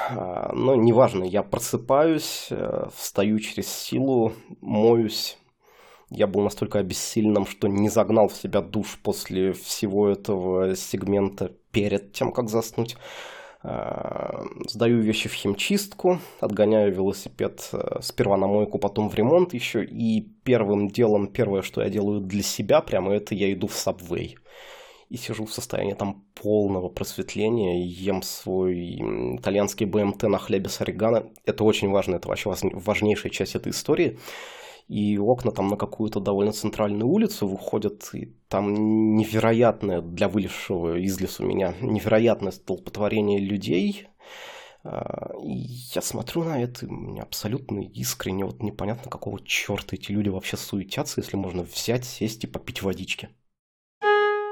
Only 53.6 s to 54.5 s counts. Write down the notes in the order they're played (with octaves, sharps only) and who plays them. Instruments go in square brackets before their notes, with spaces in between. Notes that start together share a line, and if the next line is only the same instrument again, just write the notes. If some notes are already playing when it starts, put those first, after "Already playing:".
[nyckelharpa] G#4